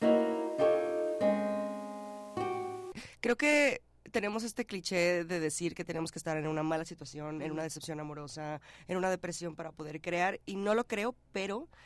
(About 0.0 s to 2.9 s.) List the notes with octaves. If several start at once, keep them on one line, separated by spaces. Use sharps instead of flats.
A#3 D#4 E4 F#4 C#5
D#4 F4 G4 A4 C5 C#5
G#3 C4 C#4
F#4 G4